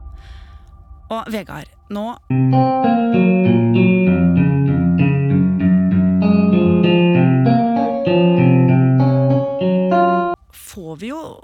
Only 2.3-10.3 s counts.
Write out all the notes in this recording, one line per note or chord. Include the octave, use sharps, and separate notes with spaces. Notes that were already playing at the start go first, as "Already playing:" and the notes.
Already playing: C3
C4
A#3
F#3
A#2
F#3
F2
C#3
F2
C#3
F#2
F#2
F#2
G#3
F3
F3
C3
A#3
C#4
F3
C3
C3
C#4
C#4
F#3
F4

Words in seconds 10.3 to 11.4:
får vi jo